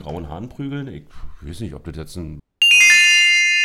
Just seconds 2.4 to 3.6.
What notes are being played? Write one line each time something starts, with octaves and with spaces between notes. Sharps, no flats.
F7
D#7
C7
A6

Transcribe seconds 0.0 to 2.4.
grauen Haaren prügeln? Ich weiß nicht, ob das jetzt ein